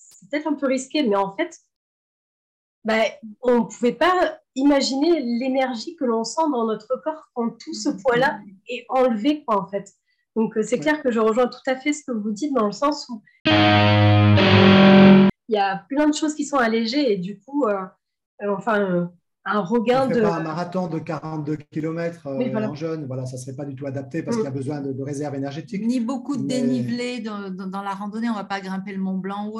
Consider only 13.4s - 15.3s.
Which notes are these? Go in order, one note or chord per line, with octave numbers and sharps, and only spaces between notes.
G#2 D#4
G3 F#4 G#4 D5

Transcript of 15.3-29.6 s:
il y a plein de choses qui sont allégées et du coup, euh, euh, enfin, un regain de. Pas un marathon de 42 km euh, en jeune, voilà, ça serait pas du tout adapté parce mm. qu'il y a besoin de, réserves énergétiques. Ni beaucoup de dénivelé dans, la randonnée, on va pas grimper le Mont Blanc ou